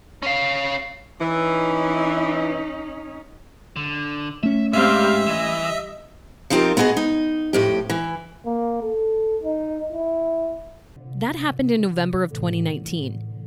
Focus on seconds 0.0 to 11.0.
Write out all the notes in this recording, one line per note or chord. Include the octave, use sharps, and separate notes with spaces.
C#4 F5
E3 C#4 D#4
D3
A3 C#4 E5
G#2 G3 C4 E5 F5
E3 D#5
F3 C4 D#4 F4 G4 A#4
B3 E4 F#4 G#4 D#5
D#4
F2 A2 G4
E3
A#3
A4
D#4
E4